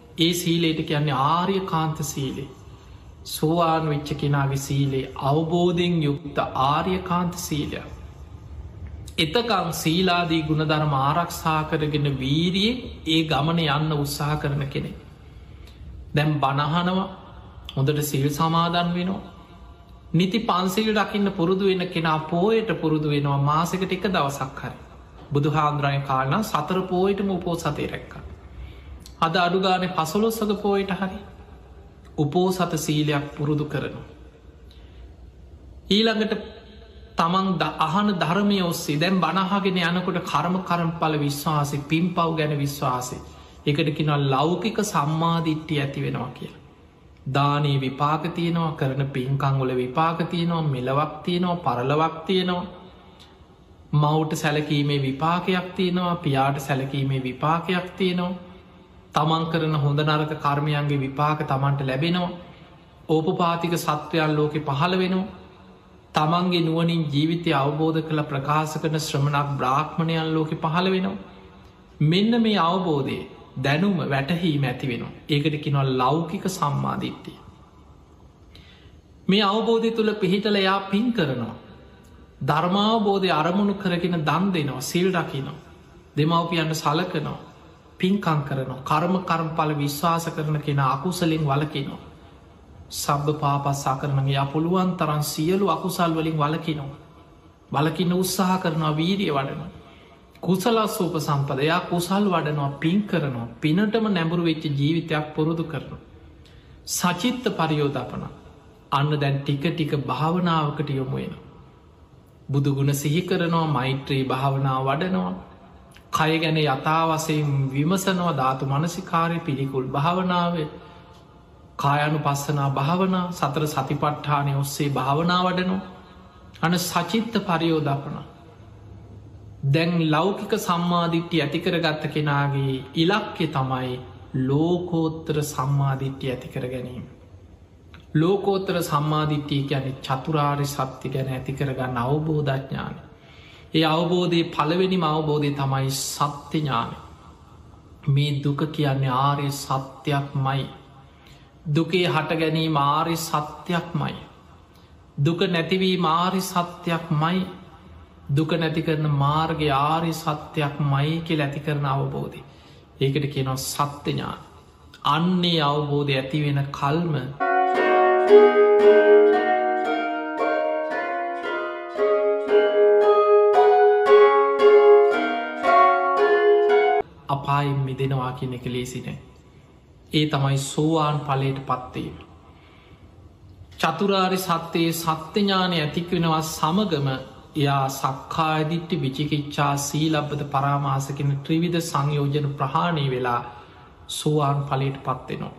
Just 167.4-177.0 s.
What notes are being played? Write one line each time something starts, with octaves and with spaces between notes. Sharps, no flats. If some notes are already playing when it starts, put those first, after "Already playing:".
Already playing: C#4 F#4 B4 F5
A#3 D#4 F#4 C#5
B3 D#4 G#4
A#3 D#4 G#4 B4
A#3 D#4 F#4
D#4 A#4 F5
D#4 A#4 C#5 F5
C#4 F4 B4
F4 B4 D#5
C#4 G#4 D#5
A#3 D#4 G#4 B4
G#4 D#5 G#5
G#4 B4 F#5
C#4 G#4 C#5
F4 G#4 C#5
B3 D#4 A#4 F5
C#4 F#4 C#5 F5
F4 G#4 B4
F4 G#4 B4 F#5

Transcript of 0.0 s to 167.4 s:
ඒ සීලේට කියන්නේ ආර්ය කාන්ත සීලේ. සෝවාන් වෙච්ච කෙනාගේ සීලේ අවබෝධයෙන් යුක්ත ආර්යකාන්ත සීලය. එතකං සීලාදී ගුණධර්ම ආරක්ෂා කරගෙන වීරිය ඒ ගමන යන්න උත්සාහ කරන කෙනෙ. දැම් බණහනවා හොඳට සිල් සමාදන් වෙනවා. නිති පන්සිල් රකින්න පුරුදු වෙන කෙනා පෝයට පුරුදු වෙනවා මාසකට එක දවසක් හරි. බුදු හාන්දුරය කාලන සතර පෝයටම උපෝ සතේ රැක්ක. අද අඩුගාන පසොලොස්සක පෝයට හරි උපෝ සත සීලයක් පුරුදු කරනවා. ඊළඟට තමන් ද අහන ධර්මය ඔස්සේ දැන් බනහගෙන යනකොට කර්ම කරම්පල විශ්වාසය පින් පව් ගැන විශ්වාසය එකට කිනල් ලෞකික සම්මාධිට්ටි ඇති වෙනවා කියලා. දානී විපාක තියෙනවා කරන පින්කංගොල විපාක තියෙනවා මෙලවක් තියෙනවා පරලවක් තියෙනවා. මවුට සැලකීමේ විපාකයක් තියෙනවා පියාට සැලකීමේ විපාකයක් තියෙනවා. තමන් කරන හොඳ නරක කර්මයන්ගේ විපාක තමන්ට ලැබෙනවා. ඕපපාතික සත්වයන් ලෝකෙ පහළ වෙනවා. තමන්ගේ නුවනින් ජීවිතය අවබෝධ කළ ප්‍රකාශ කරන ශ්‍රමණක් බ්‍රාහ්මණයන් ලෝකෙ පහළ වෙනවා. මෙන්න මේ අවබෝධය දැනුම වැටහීම ඇති වෙනවා. ඒකට කිනොල් ලෞකික සම්මාධිත්තිය මේ අවබෝධය තුළ පිහිටල එයා පින් කරනවා. ධර්මාවබෝධය අරමුණු කරගෙන දන් දෙනවා සිල් රකිනවා. දෙමවපියන්න සලකනවා පින්කං කරනවා කර්ම කරම්පල විශ්වාස කරන කෙන අකුසලින් වලකිනවා සබ්භ පාපස්සා කරනගේ පුළුවන් තරන් සියලු අකුසල් වලින් වලකිනවා වලකින්න උත්සාහ කරනවා වීරිය වඩනවා. කුසලස් සූප සම්පදයා කුසල් වඩනවා පින් කරනවා. පිනටම නැඹුරු වෙච්ච ජීවිතයක් පුරුදු කරනවා. සචිත්ත පරියෝධපන. අන්න දැන් ටික ටික භාවනාවකට යොමුයෙන බුදුගුණ සිහි කරනවා මෛත්‍රී භාවනාව වඩනවා. කය ගැන යථවසයෙන් විමසනවා ධාතු මනසිකාරය පිළිකුල් භාවනාව. කායනු පස්සනා භාවනා සතර සතිපට්ඨානය ඔස්සේ භාවනා වඩනවා. අන සචිත්ත පරියෝධපන. දැන් ලෞකික සම්මාධිට්්‍ය ඇතිකර ගත්ත කෙනාගේ ඉලක්කෙ තමයි ලෝකෝත්තර සම්මාධිට්්‍ය ඇතිකර ගැනීම. ලෝකෝත්තර සම්මාධිට්්‍යය ගැන චතුරාරි සත්‍ය ගැන ඇතිකරගන්න අවබෝධඥාන ඒ අවබෝධය පළවෙනි අවබෝධය තමයි සත්‍ය ඥාන මේ දුක කියන්නේ ආරය සත්‍යයක් මයි දුකේ හට ගැනීම ආරි සත්‍යයක් මයි දුක නැතිවී මාරි සත්‍යයක් මයි දුක නැති කරන මාර්ග ආරි සත්‍යයක් මයි කෙ ඇති කරන අවබෝධය. ඒකට කියනවා සත්‍යඥාන. අන්නේ අවබෝධය ඇතිවෙන කල්ම